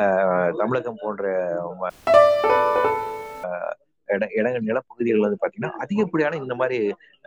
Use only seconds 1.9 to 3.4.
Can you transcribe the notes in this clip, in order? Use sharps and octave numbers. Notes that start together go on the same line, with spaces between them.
E5
D5
A4
B4
B4
A4